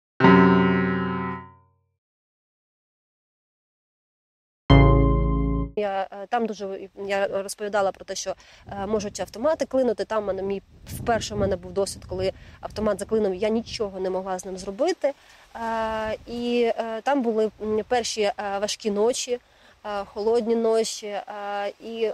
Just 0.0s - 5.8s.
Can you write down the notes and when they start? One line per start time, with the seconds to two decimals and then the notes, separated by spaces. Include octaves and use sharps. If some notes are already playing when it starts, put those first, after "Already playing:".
0.20 F#2 C3
4.70 A1 C#3 C6